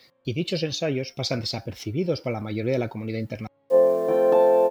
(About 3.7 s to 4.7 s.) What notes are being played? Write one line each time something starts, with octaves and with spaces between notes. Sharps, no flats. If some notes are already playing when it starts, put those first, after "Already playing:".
Already playing: F3 A3 C4 C5 D5
A3 C4 F4 G5
A5